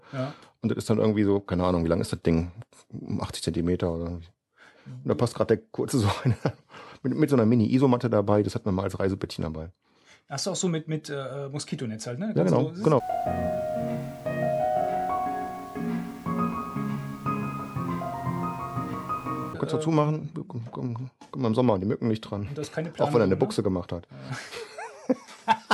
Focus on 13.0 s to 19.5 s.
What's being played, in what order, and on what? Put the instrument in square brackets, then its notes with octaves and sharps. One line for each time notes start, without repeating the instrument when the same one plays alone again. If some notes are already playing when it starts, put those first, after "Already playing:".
Already playing: [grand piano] F#5
F5
[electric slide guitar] F2 C3 F#3 A#3 [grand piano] D#5
[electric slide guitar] C#3 F3 A#3
[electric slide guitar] C#3 F3 A#3 [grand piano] D#5
[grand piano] F5
F#5
[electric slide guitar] F#3 C#4 G#4 [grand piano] F5
[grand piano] F#5
C#6
[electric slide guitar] F#3 C#4 G#4
F3 A#3 C#4 G#4
[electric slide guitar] F3 A#3 C#4 G#4 [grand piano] C#6
[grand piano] D#6
C#6
[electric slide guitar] C#3 G#3 C#4 G#4
[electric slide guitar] C#3 G#3 C#4 G#4 [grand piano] D#6
[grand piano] D#6
D#6
[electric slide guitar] C3 F3 C4 [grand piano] C#6
[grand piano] C6
F5
A#5
[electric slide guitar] C3 F3 C4 [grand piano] C6
[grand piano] D#6
C#6
[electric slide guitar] C3 F#3 C4 D#4 A#4 [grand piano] D#6
[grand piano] C#6
D#6
[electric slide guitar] C3 F#3 C4 D#4 A#4 [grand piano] C#6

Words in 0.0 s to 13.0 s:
Ja. Und das ist dann irgendwie so, keine Ahnung, wie lang ist das Ding? 80 Zentimeter oder irgendwie. Und da passt gerade der kurze so eine, mit, mit so einer Mini-Isomatte dabei. Das hat man mal als Reisebettchen dabei. Hast du auch so mit, mit äh, Moskitonetz halt, ne? Ja, genau, du- genau.